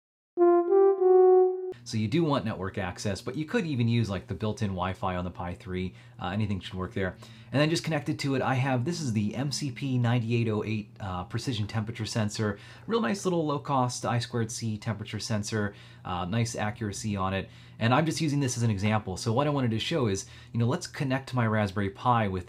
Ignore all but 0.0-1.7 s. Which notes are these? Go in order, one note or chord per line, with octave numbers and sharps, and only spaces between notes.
F4
G4
F#4